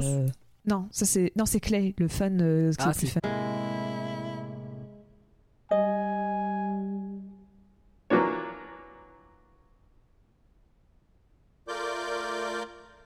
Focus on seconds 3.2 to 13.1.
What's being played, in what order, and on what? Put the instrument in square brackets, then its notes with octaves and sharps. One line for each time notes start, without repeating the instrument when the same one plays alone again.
[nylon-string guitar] A2 C3 A#3 [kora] G#3 [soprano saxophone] E4
[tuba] G3 [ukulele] D#5 [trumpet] G#5
[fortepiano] E3 F#3 A#3 D4 C#5
[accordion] A3 F4 A#4 D5 D6 G6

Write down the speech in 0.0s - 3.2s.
Euh, non, ça c'est. Non, c'est Clay, le fun euh, qui ah, est plus fun.